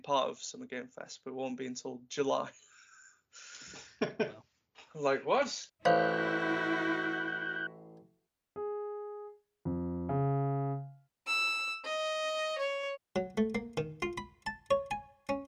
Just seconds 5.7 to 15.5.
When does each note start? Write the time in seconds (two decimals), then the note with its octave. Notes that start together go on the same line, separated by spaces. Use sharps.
5.85 A1 E4 F#4 C5 C#5 F5 F#6 G6
8.56 G#4
9.65 F2
10.09 C#3
11.27 E6
11.85 D#5
12.58 C#5
13.16 F#3
13.38 A3
13.55 A#3
13.77 D#3
14.02 F4
14.18 B5
14.46 A5
14.71 C#5
14.91 G#5
15.29 C#4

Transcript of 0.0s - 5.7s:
part of Summer Game Fest, but it won't be until July. Well. Like, what?